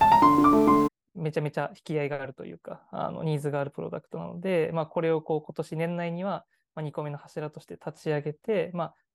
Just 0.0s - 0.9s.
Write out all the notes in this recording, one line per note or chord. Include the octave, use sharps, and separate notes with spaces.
A5
A#5
D3 C6
D3
D6
A3
D3 C6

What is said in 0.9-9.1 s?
めちゃめちゃ引き合いがあるというか、あの、ニーズがあるプロダクトなので、まあ、これをこう今年年内には、2個目の柱として立ち上げて、まあ、